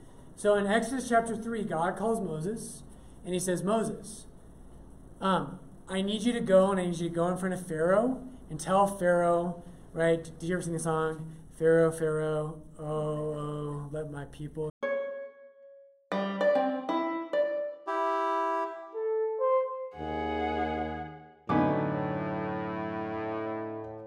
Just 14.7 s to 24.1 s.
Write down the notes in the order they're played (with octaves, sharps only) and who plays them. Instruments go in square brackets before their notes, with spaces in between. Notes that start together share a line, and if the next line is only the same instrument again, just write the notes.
[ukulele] C#5
[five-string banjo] G3
D5
C4
E4
D5
[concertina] E4 G4
[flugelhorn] A4
C5
[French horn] D#2 [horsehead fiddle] G#4 F#5
[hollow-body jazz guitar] F#2 [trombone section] A2 [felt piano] D3 D#4 [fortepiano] B3 C#4 D6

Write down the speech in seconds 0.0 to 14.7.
So, in Exodus chapter 3, God calls Moses and he says, Moses, um, I need you to go and I need you to go in front of Pharaoh and tell Pharaoh, right? Did you ever sing the song? Pharaoh, Pharaoh, oh, oh, let my people